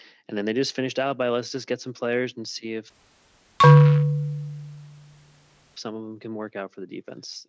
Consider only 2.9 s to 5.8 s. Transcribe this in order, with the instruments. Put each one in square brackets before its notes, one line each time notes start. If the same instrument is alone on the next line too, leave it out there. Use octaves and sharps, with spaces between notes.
[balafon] D3 C#6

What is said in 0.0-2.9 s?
And then they just finished out by let's just get some players and see if